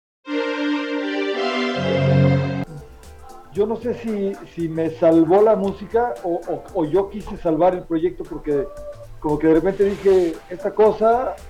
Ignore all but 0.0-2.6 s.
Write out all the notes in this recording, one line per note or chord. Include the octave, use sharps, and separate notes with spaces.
D4 A#4 C5
G4 D5
B3 E5 F5 C6
F#2 C#3 C5